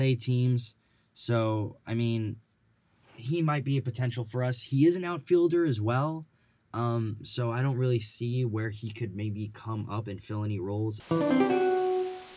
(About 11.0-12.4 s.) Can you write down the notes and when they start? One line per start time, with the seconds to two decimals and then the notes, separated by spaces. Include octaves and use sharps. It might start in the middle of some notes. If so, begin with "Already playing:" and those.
11.11 E3
11.21 D4
11.30 C4
11.40 G4
11.50 F#4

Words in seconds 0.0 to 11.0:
A teams. So, I mean, he might be a potential for us. He is an outfielder as well. Um, so I don't really see where he could maybe come up and fill any roles